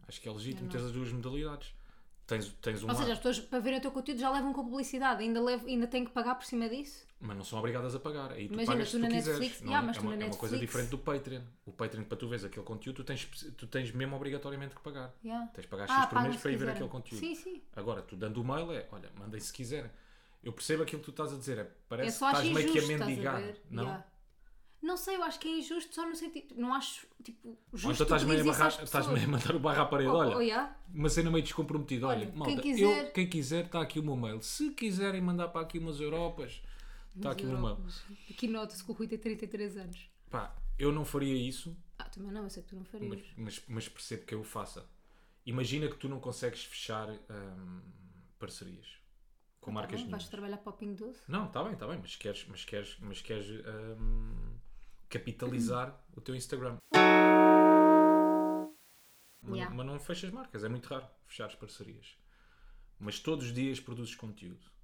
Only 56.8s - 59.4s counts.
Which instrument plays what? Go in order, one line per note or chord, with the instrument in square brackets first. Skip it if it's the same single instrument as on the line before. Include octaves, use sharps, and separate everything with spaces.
[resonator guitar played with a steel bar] F#3 F#4 A4 [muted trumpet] D#4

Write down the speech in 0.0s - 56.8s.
Acho que é legítimo ter as duas modalidades. Tens, tens um Ou seja, as pessoas para verem o teu conteúdo já levam com publicidade, ainda, levo, ainda têm que pagar por cima disso. mas não são obrigadas a pagar. Aí tu Imagina, pagas tu na. Netflix- não Ya, é? mas é, uma, é uma coisa Netflix- diferente do Patreon. O Patreon, para tu veres aquele conteúdo, tu tens, tu tens mesmo obrigatoriamente que pagar. Yeah. Tens de pagar Ah, X por mês para ir ver aquele conteúdo. Sim, sim. Agora, tu dando o mail é, olha, mandem se quiserem. Eu percebo aquilo que tu estás a dizer, é, É parece só que estás meio que a a mendigar. ver? Não? Yeah. Não sei, eu acho que é injusto só no sentido. Não acho, tipo, justo. Ou então estás meio a, barrar, estás meio a mandar o barra à parede. Oh, Olha, oh, yeah. uma cena meio descomprometida. Olha, malta, quem quiser- eu- quem quiser, está aqui o meu mail. Se quiserem mandar para aqui umas Europas, está aqui o meu mail. Europas. Aqui nota-se que o Rui tem 33 anos. Pá, eu não faria isso, Ah, também não, eu sei que tu não farias. mas, mas, mas percebo que eu o faça. Imagina que tu não consegues fechar hum, parcerias com Tá marcas bem, vais trabalhar para o Pingo Doce? Não, está bem, está bem, mas queres, mas queres, mas queres hum, capitalizar o teu Instagram.